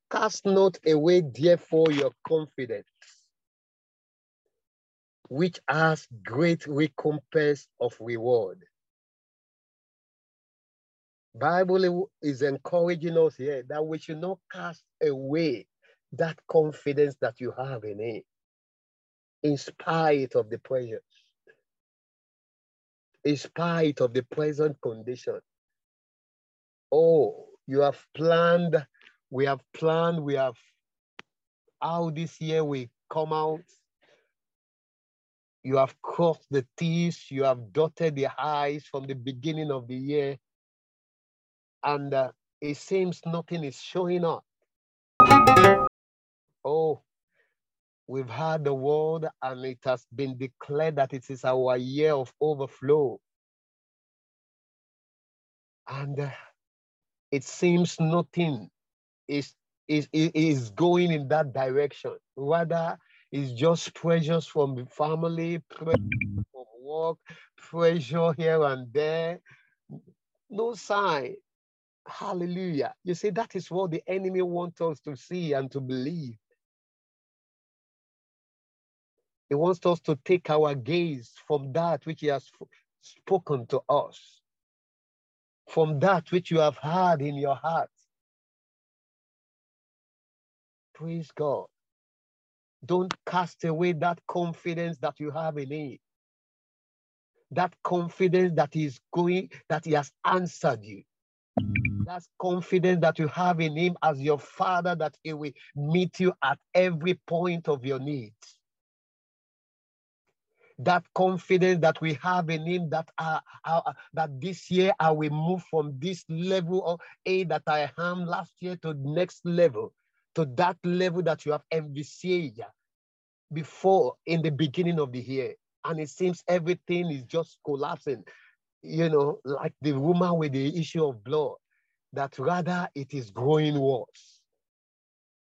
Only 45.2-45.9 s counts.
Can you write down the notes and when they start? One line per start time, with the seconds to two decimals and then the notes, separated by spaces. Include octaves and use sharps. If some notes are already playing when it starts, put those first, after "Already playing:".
Already playing: D#6
45.31 C#4
45.47 C4
45.57 F#3
45.64 G3